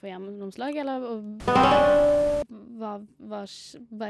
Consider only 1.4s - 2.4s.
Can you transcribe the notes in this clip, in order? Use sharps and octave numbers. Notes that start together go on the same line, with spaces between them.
B3
C4
C#4
D4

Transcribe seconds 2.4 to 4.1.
hva, hva, hva